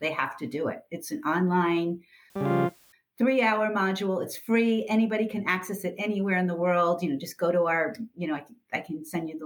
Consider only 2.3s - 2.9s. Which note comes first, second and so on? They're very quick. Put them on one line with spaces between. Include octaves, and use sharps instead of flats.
G3 C#3 F4 F3